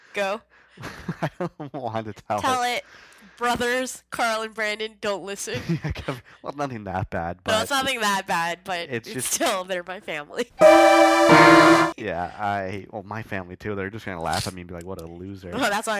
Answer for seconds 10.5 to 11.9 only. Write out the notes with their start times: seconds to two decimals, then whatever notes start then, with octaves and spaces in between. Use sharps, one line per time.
10.61 E4 D5 D#5 G5
11.29 E2 B2 D#3 D#4 F4 A#4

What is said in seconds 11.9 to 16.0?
yeah, I well, my family too. They're just gonna laugh at me and be like, "What a loser." Well, that's why